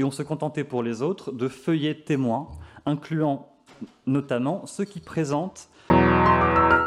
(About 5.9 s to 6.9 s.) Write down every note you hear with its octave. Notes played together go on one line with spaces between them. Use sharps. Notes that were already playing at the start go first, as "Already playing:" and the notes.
Already playing: E2 B2 F#3
C6
D6
E6
F6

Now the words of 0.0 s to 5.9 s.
on se contentait pour les autres de feuillets témoins, incluant notamment ceux qui présentent